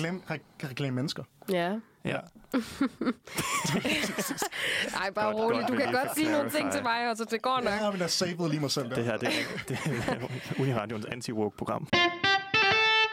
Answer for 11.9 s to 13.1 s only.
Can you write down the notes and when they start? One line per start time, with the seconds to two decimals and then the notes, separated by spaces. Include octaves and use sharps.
11.94 F4
12.24 G4
12.54 A4
12.63 G4
12.72 A4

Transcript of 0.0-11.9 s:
reklame, re- reklamemennesker. Ja. Ja. Ej, bare Godt, roligt. godt, Du kan godt sige nogle ting til mig, Otto. Det går nok. Ja, men jeg savede lige mig selv der. Det her, det er, det er Uniradions anti-woke-program.